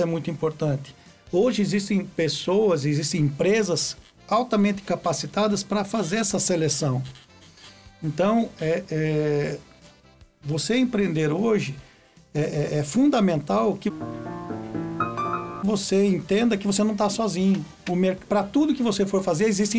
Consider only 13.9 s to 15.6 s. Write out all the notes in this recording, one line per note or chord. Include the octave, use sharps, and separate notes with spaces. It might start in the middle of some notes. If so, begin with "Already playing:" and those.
Already playing: D#3 C#6
A#2
F3
A2
E3
A#2 D#6
D6
F3
D#6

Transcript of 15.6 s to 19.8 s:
você entenda que você não está sozinho. Para tudo que você for fazer, existem